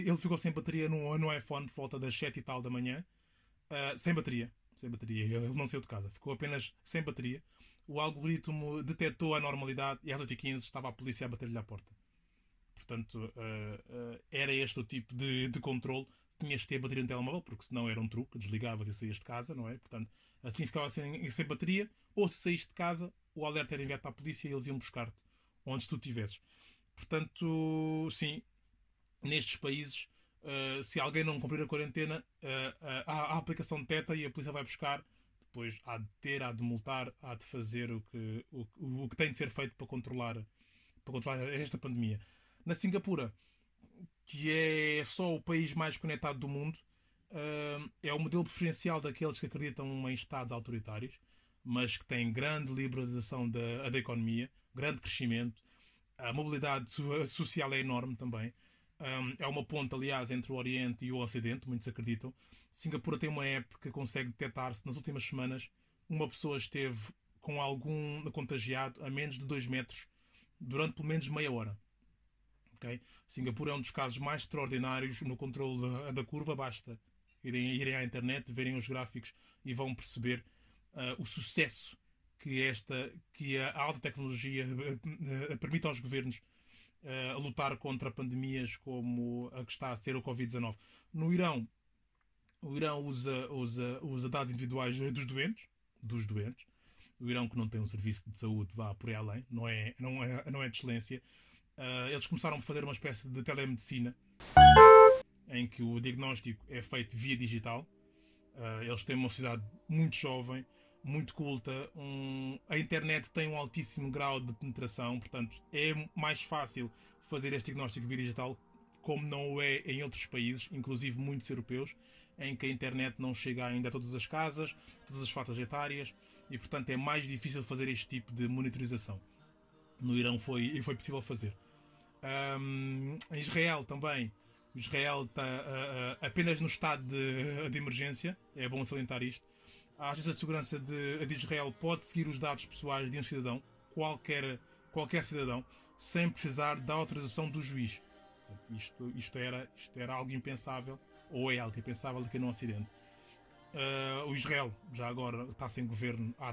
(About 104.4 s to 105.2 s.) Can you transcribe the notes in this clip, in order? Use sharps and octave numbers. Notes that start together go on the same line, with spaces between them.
D2 F#5 F#6 G#6
A4 C5 A5 C6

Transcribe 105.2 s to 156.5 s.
em que o diagnóstico é feito via digital. Uh, eles têm uma sociedade muito jovem, muito culta. Um... a internet tem um altíssimo grau de penetração, portanto, é mais fácil fazer este diagnóstico via digital, como não o é em outros países, inclusive muitos europeus, em que a internet não chega ainda a todas as casas, todas as faixas etárias, e portanto é mais difícil fazer este tipo de monitorização. No Irão foi, foi possível fazer. Um, em Israel também. Israel está uh, uh, apenas no estado de, de, emergência, é bom salientar isto. A Agência de Segurança de, de, Israel pode seguir os dados pessoais de um cidadão, qualquer, qualquer cidadão, sem precisar da autorização do juiz. Isto, isto, era, isto era algo impensável, ou é algo impensável aqui no Ocidente. Uh, o Israel já agora está sem governo há